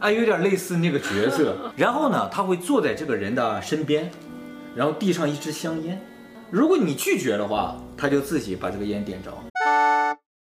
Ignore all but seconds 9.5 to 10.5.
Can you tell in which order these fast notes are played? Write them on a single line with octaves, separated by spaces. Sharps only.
F#5 A4 D4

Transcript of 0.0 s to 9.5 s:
啊，有点类似那个角色。然后呢，他会坐在这个人的身边，然后递上一支香烟。如果你拒绝的话，他就自己把这个烟点着；